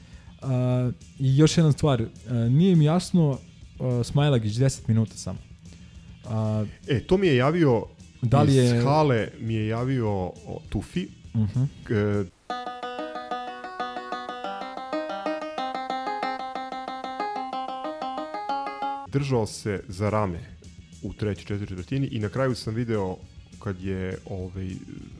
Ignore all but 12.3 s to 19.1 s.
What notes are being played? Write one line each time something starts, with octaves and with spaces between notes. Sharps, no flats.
B3
B3
B3
D#4
B3
B3
F#4
F#4
B3
F#4
B3
B3
G3
C4
C4
D#4
G3
D#4
D#4
C4
C4
C4
G#4
C4
C4
C4
C4
C4
C4
G#4
C4
C4
C4
D#4
C4
D#4
G#4
C#4
G#4
C#4